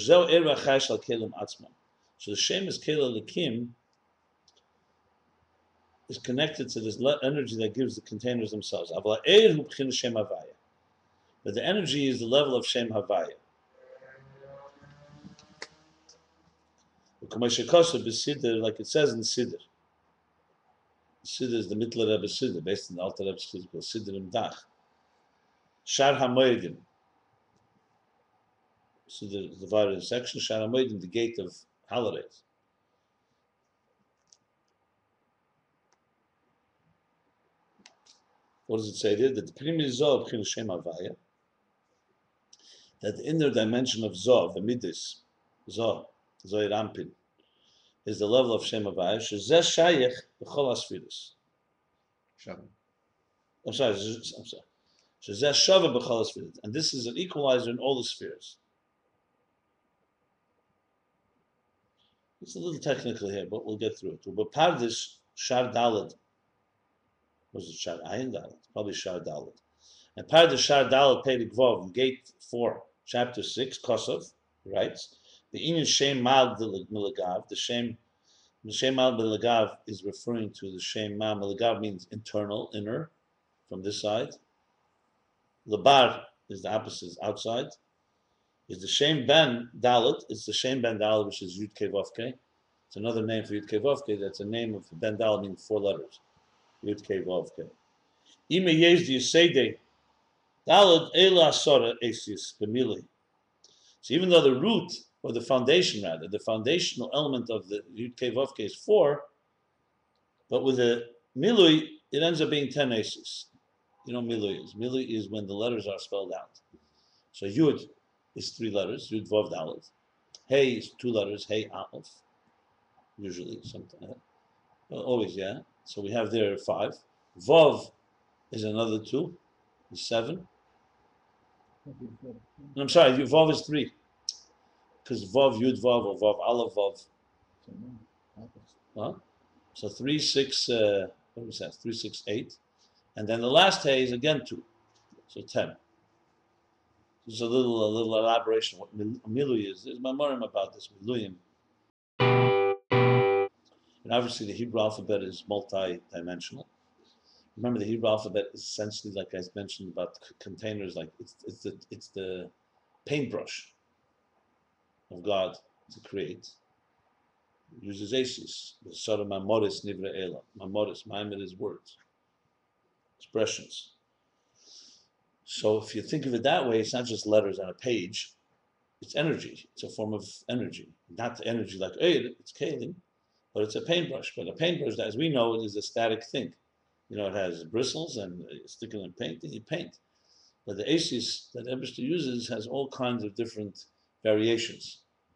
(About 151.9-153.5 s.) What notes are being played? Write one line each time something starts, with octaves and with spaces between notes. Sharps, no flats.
B2 G4 B4
B2 G4 B4